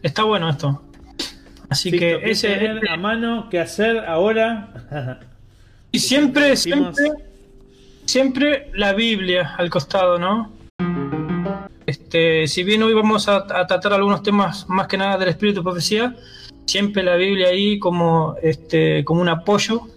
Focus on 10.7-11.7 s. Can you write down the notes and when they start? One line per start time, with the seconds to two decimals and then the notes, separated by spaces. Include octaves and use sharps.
10.79 F3
10.96 C#3
11.12 D#3
11.29 F3
11.45 G3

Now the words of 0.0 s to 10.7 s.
Está bueno esto. Así que ese es a mano que hacer ahora. y siempre, siempre, siempre la Biblia al costado, ¿no?